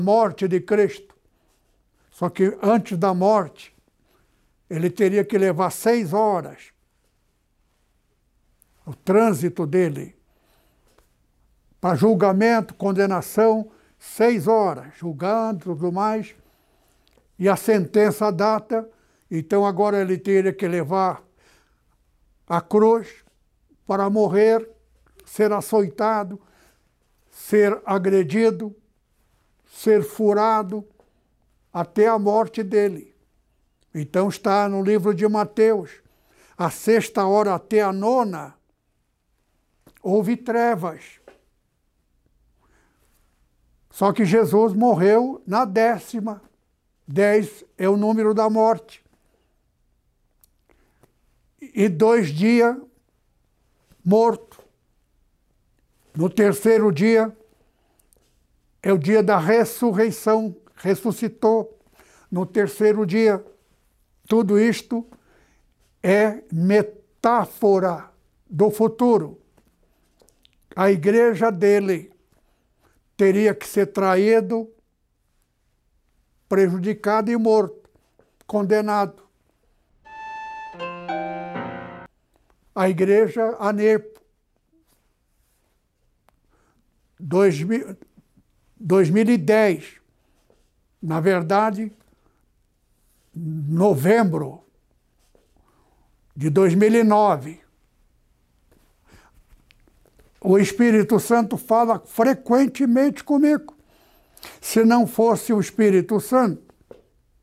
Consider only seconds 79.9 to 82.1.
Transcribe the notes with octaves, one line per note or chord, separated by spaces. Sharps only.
A5
F3 C5 E7 F7
E4 D#5 F#5 G5
A#1 F#2 B2 C#5